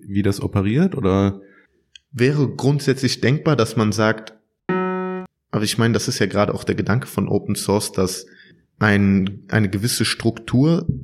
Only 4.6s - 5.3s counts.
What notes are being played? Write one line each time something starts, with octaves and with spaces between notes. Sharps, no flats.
F#3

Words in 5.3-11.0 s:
aber ich meine, das ist ja gerade auch der Gedanke von Open Source, dass ein, eine gewisse Struktur